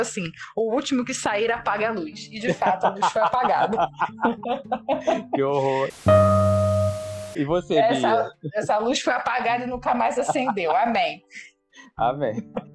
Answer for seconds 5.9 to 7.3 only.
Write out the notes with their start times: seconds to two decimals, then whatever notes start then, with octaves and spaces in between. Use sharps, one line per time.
6.06 G2 D#5